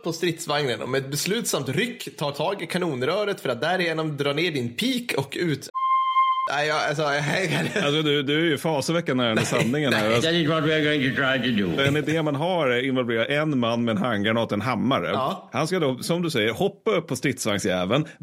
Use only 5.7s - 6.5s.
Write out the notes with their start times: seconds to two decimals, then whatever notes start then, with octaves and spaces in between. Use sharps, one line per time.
5.75 C6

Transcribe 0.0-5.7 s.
på stridsvagnen och med ett beslutsamt ryck ta tag i kanonröret för att därigenom dra ner din pik och ut.